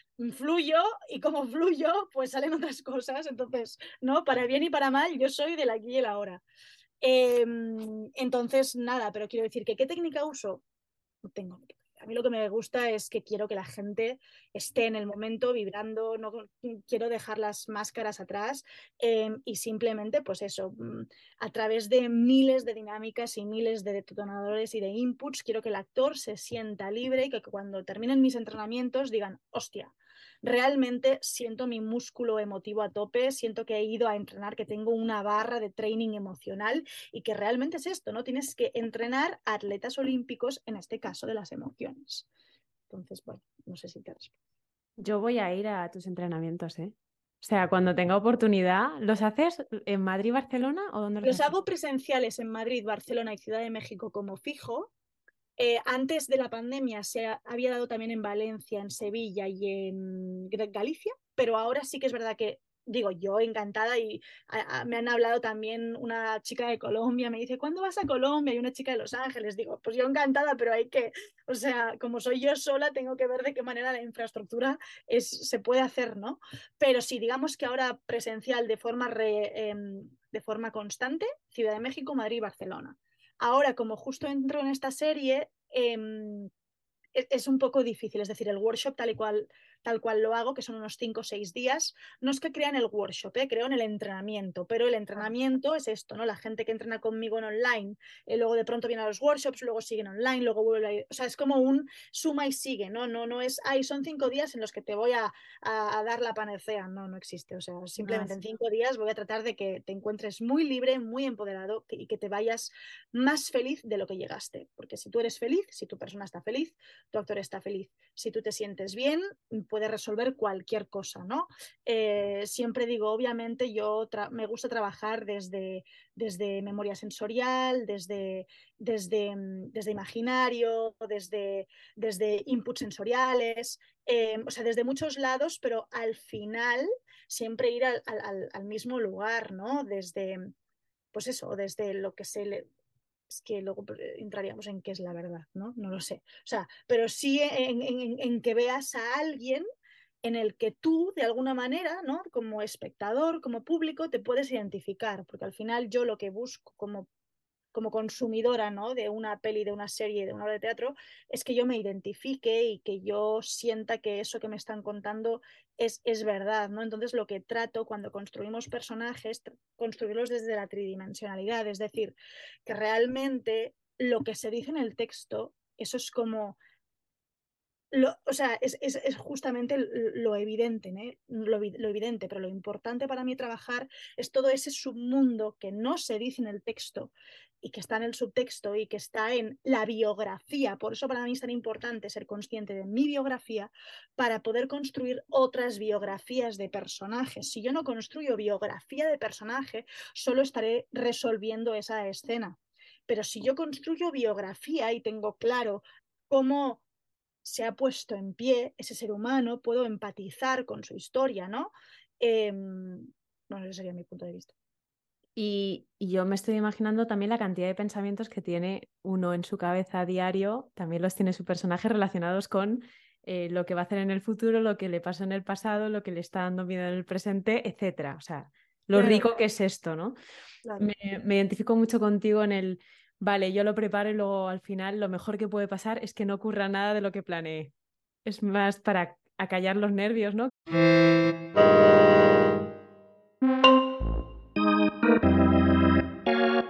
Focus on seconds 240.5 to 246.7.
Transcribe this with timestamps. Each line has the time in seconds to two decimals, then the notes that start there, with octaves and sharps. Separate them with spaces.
240.69 E3 C5
241.56 G2 A#2 D#3 G#3
243.42 C4
243.64 C5 C6 F7
244.00 A1
244.56 G#3 D#4 D#6
245.03 A3 A#3 D#4 A#4 B4
245.23 F2 G3 C4 E4 D#5
246.26 A#3 F#4 C#5 F5 G#5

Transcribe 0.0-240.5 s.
fluyo y como fluyo, pues salen otras cosas. Entonces, ¿no? Para bien y para mal, yo soy del aquí y el ahora. Eh, entonces, nada, pero quiero decir que ¿qué técnica uso? No tengo a mí lo que me gusta es que quiero que la gente esté en el momento vibrando, no quiero dejar las máscaras atrás eh, y simplemente, pues eso, mm, a través de miles de dinámicas y miles de detonadores y de inputs, quiero que el actor se sienta libre y que cuando terminen mis entrenamientos digan, hostia, realmente siento mi músculo emotivo a tope, siento que he ido a entrenar, que tengo una barra de training emocional y que realmente es esto, ¿no? Tienes que entrenar a atletas olímpicos, en este caso de las emociones. Entonces, bueno, no sé si te respondo. Yo voy a ir a tus entrenamientos, ¿eh? O sea, cuando tenga oportunidad, ¿los haces en Madrid, Barcelona o dónde los, los hago presenciales en Madrid, Barcelona y Ciudad de México como fijo eh, antes de la pandemia se ha, había dado también en Valencia, en Sevilla y en Galicia, pero ahora sí que es verdad que digo yo encantada y me han hablado también una chica de Colombia, me dice, ¿cuándo vas a Colombia? Y una chica de Los Ángeles, digo, pues yo encantada, pero hay que, o sea, como soy yo sola, tengo que ver de qué manera la infraestructura es, se puede hacer, ¿no? Pero sí, digamos que ahora presencial de forma, eh, de forma constante, Ciudad de México, Madrid y Barcelona. Ahora, como justo entro en esta serie, eh, es un poco difícil, es decir, el workshop tal y cual, tal cual lo hago, que son unos 5 o 6 días, no es que crean el workshop, ¿eh? creo en el entrenamiento, pero el entrenamiento es esto, ¿no? La gente que entrena conmigo en online, eh, luego de pronto viene a los workshops, luego siguen online, luego vuelve a ir, o sea, es como un suma y sigue, ¿no? No, no es, ay, son 5 días en los que te voy a, a, a, dar la panacea, no, no existe, o sea, simplemente en 5 días voy a tratar de que te encuentres muy libre, muy empoderado y que te vayas más feliz de lo que llegaste, porque si tú eres feliz, si tu persona está feliz, tu actor está feliz. Si tú te sientes bien, puedes resolver cualquier cosa, ¿no? Eh, siempre digo, obviamente, yo me gusta trabajar desde, desde memoria sensorial, desde, desde, desde imaginario, desde, desde inputs sensoriales, eh, o sea, desde muchos lados, pero al final siempre ir al, al, al mismo lugar, ¿no? Desde, pues eso, desde lo que se le, es que luego entraríamos en qué es la verdad, ¿no? No lo sé. O sea, pero sí en, en, en, que veas a alguien en el que tú, de alguna manera, ¿no? Como espectador, como público, te puedes identificar, porque al final yo lo que busco como como consumidora ¿no? de una peli, de una serie, de una obra de teatro, es que yo me identifique y que yo sienta que eso que me están contando es, es verdad. ¿no? Entonces, lo que trato cuando construimos personajes, construirlos desde la tridimensionalidad, es decir, que realmente lo que se dice en el texto, eso es como lo, o sea, es, es, es, justamente lo evidente, ¿eh? lo, lo, evidente, pero lo importante para mí trabajar es todo ese submundo que no se dice en el texto y que está en el subtexto y que está en la biografía. Por eso para mí es tan importante ser consciente de mi biografía para poder construir otras biografías de personajes. Si yo no construyo biografía de personaje, solo estaré resolviendo esa escena. Pero si yo construyo biografía y tengo claro cómo se ha puesto en pie ese ser humano, puedo empatizar con su historia, ¿no? Eh, bueno, ese sería mi punto de vista. Y, y, yo me estoy imaginando también la cantidad de pensamientos que tiene uno en su cabeza a diario, también los tiene su personaje relacionados con eh, lo que va a hacer en el futuro, lo que le pasó en el pasado, lo que le está dando miedo en el presente, etcétera. O sea, lo rico que es esto, ¿no? Me, me, identifico mucho contigo en el, vale, yo lo preparo y luego al final lo mejor que puede pasar es que no ocurra nada de lo que planeé. Es más para acallar los nervios, ¿no?